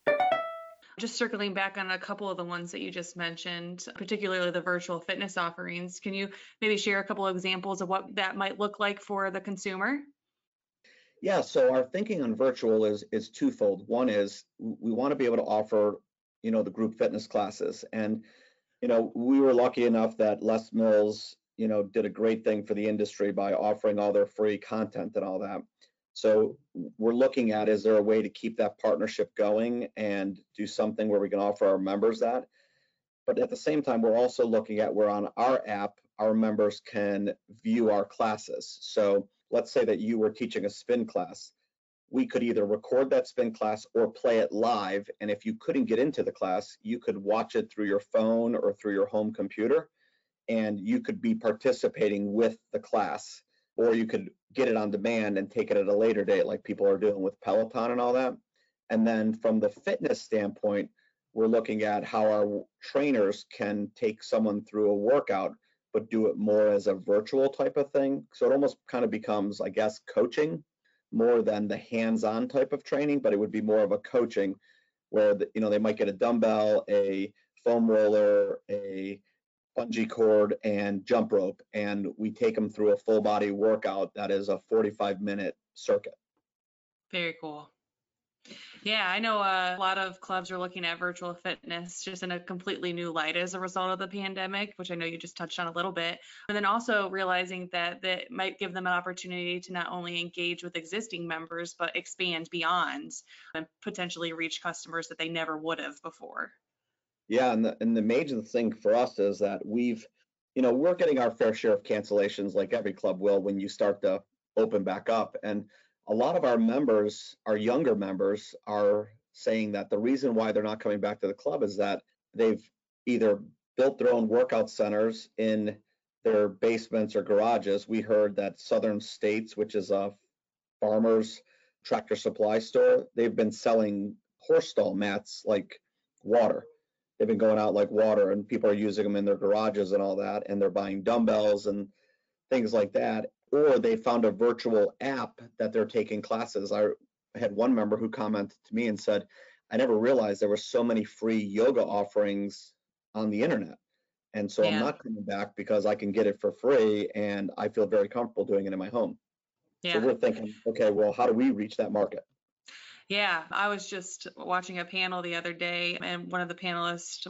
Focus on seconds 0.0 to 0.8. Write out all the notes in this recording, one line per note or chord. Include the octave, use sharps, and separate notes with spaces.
D5
F#5
E5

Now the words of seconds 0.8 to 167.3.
Just circling back on a couple of the ones that you just mentioned, particularly the virtual fitness offerings, can you maybe share a couple of examples of what that might look like for the consumer? Yeah, so our thinking on virtual is is twofold. One is we want to be able to offer, you know, the group fitness classes. And, you know, we were lucky enough that Les Mills, you know, did a great thing for the industry by offering all their free content and all that. So we're looking at is there a way to keep that partnership going and do something where we can offer our members that. But at the same time, we're also looking at where on our app, our members can view our classes. So let's say that you were teaching a spin class. We could either record that spin class or play it live. And if you couldn't get into the class, you could watch it through your phone or through your home computer, and you could be participating with the class or you could get it on demand and take it at a later date like people are doing with peloton and all that and then from the fitness standpoint we're looking at how our trainers can take someone through a workout but do it more as a virtual type of thing. So it almost kind of becomes i guess coaching more than the hands-on type of training but it would be more of a coaching where the, you know they might get a dumbbell a foam roller a bungee cord and jump rope and we take them through a full body workout that is a 45 minute circuit. Very cool yeah i know uh, a lot of clubs are looking at virtual fitness just in a completely new light as a result of the pandemic which i know you just touched on a little bit and then also realizing that that might give them an opportunity to not only engage with existing members but expand beyond and potentially reach customers that they never would have before yeah, and the, and the major thing for us is that we've, you know, we're getting our fair share of cancellations like every club will when you start to open back up. And a lot of our members, our younger members, are saying that the reason why they're not coming back to the club is that they've either built their own workout centers in their basements or garages. We heard that Southern States, which is a farmer's tractor supply store, they've been selling horse stall mats like water. They've been going out like water and people are using them in their garages and all that. And they're buying dumbbells and things like that. Or they found a virtual app that they're taking classes. I had one member who commented to me and said, I never realized there were so many free yoga offerings on the internet. And so I'm not coming back because I can get it for free and I feel very comfortable doing it in my home. So we're thinking, okay, well, how do we reach that market? Yeah, I was just watching a panel the other day, and one of the panelists